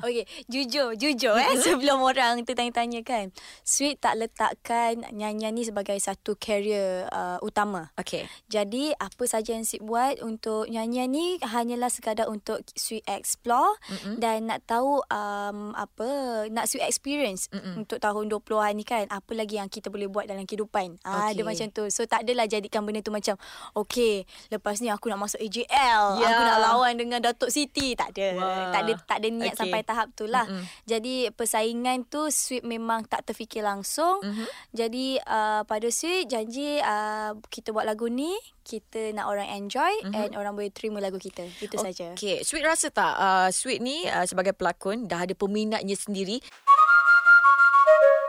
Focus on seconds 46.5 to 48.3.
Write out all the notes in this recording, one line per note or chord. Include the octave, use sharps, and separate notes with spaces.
C#6
D#6
F6
F6
F6
C#6
F6
C#6
D#5
C#5